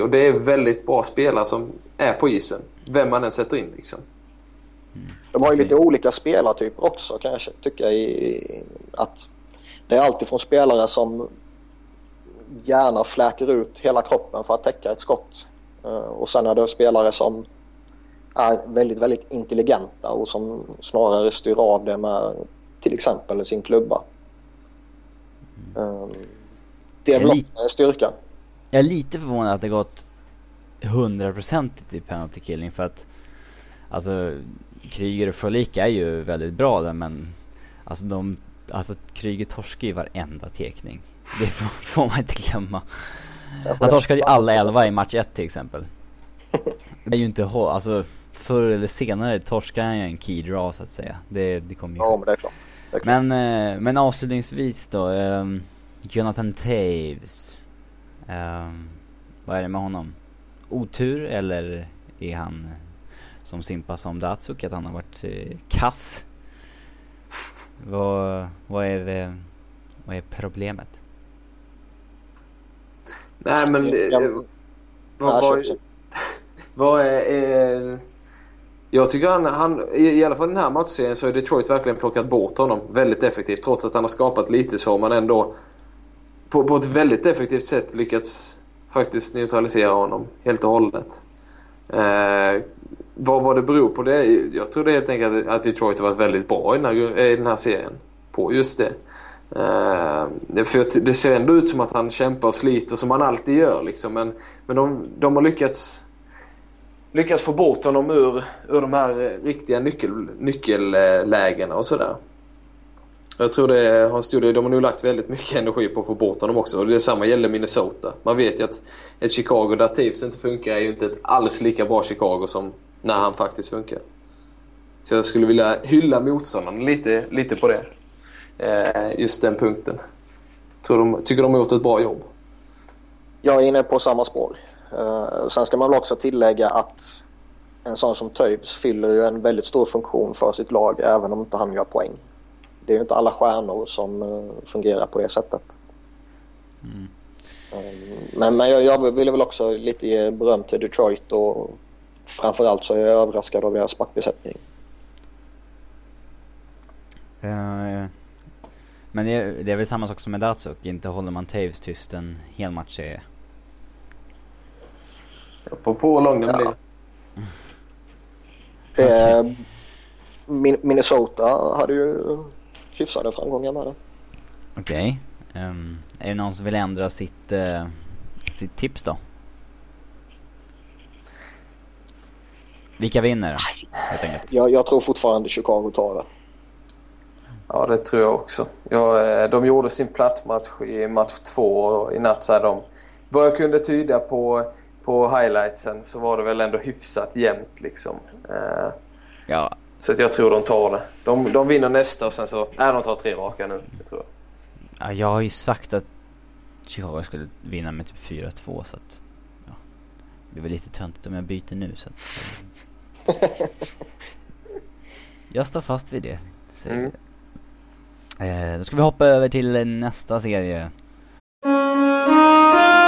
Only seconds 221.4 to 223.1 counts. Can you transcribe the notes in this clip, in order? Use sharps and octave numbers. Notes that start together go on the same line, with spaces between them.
C#4
C#4
D#4
F4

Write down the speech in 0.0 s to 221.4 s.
Och det är väldigt bra spelare som är på isen. Vem man än sätter in liksom. De har ju lite olika spelartyper också kan jag tycka. I, att det är alltid från spelare som gärna fläker ut hela kroppen för att täcka ett skott. Uh, och sen är det spelare som är väldigt, väldigt intelligenta och som snarare styr av det med till exempel sin klubba. Um, det är väl också en styrka. Jag är lite förvånad att det gått hundraprocentigt i penalty killing för att alltså Kryger och Frolic är ju väldigt bra där men alltså de, alltså Kryger torskar ju varenda tekning. Det får, får man inte glömma. Han torskade ju alla elva i match 1 till exempel. Det är ju inte, alltså förr eller senare torskar han ju en key draw så att säga. Det, det kommer ju. Ja, men det är klart. Det är klart. Men, eh, men avslutningsvis då. ehm, Jonathan Taves. Ehm, vad är det med honom? Otur eller är han eh, som Simpa som Datsuk att han har varit eh, kass? vad, vad är det, vad är problemet? Nej men... eh, vad, vad, vad är, är... Jag tycker han, han i, i alla fall i den här matchserien så har Detroit verkligen plockat bort honom väldigt effektivt. Trots att han har skapat lite så har man ändå på, på ett väldigt effektivt sätt lyckats faktiskt neutralisera honom helt och hållet. Eh, vad vad det beror på det? Jag tror det helt enkelt att Detroit har varit väldigt bra i den här, i den här serien. På just det. Eh, det- för det ser ändå ut som att han kämpar och sliter som han alltid gör. Liksom. Men, men de, de har lyckats, lyckats få bort honom ur, ur de här riktiga nyckel, nyckellägena och sådär. Jag tror det har en stor del, de har nog lagt väldigt mycket energi på att få bort honom också. Och detsamma gäller Minnesota. Man vet ju att ett Chicago där Taves inte funkar är ju inte ett alls lika bra Chicago som när han faktiskt funkar. Så jag skulle vilja hylla motståndaren lite, lite på det. Eh, just den punkten. Tror de, tycker de har gjort ett bra jobb. Jag är inne på samma spår. Uh, sen ska man väl också tillägga att en sån som Toews fyller ju en väldigt stor funktion för sitt lag även om inte han gör poäng. Det är ju inte alla stjärnor som eh, fungerar på det sättet. Mm. Eh, men men jag, jag ville väl också lite ge beröm till Detroit och framförallt så är jag överraskad av deras backbesättning. Eh, men det är, det är väl samma sak som med Datsuk. Inte håller man Taves tyst en hel matchserie. På, på lång den Ja. blir. Min- Minnesota hade ju hyfsade framgångar med det. Okej. Ehm, är det någon som vill ändra sitt, eh, sitt tips då? Vilka vinner? Helt enkelt. Jag, jag tror fortfarande Chicago tar det. Ja, det tror jag också. Ja, eh, de gjorde sin plattmatch i match två och i natt så hade de... Vad jag kunde tyda på, på highlightsen så var det väl ändå hyfsat jämnt liksom. Eh, Ja, Så jag tror de tar det. De, de vinner nästa och sen så... Nej, de tar tre raka nu. Det tror jag. ja, jag har ju sagt att Chicago skulle vinna med typ 4-2 så att... Ja, det blir väl lite töntigt om jag byter nu så att... jag står fast vid det. Mm. jag. Eh, då ska vi hoppa över till nästa serie.